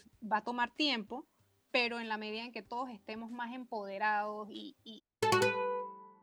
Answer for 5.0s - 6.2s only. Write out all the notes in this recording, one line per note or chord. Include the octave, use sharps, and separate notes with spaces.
A4
F#4
B4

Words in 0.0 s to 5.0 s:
va a tomar tiempo, pero en la medida en que todos estemos más empoderados y,